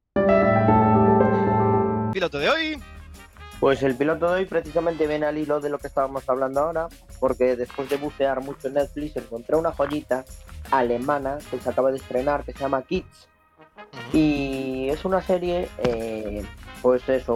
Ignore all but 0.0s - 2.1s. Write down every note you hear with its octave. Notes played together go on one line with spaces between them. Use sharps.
G3 D5
E5
A2 E5
G5
A2 A4
A4
G3 G4
A4
G3 C5
A4
A2 A4
G4
A2 A4